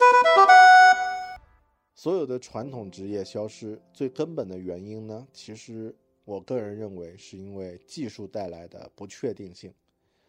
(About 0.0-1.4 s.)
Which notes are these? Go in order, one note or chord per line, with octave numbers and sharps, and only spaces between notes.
B4
B4
E5
G4
F#5